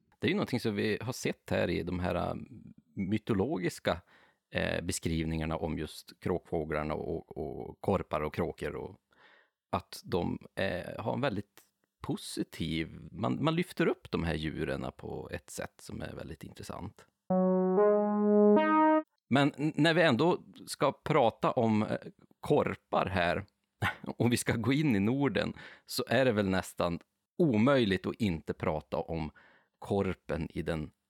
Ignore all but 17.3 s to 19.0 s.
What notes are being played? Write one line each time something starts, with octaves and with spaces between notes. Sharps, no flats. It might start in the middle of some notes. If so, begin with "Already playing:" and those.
Already playing: F#3
G#3
D#4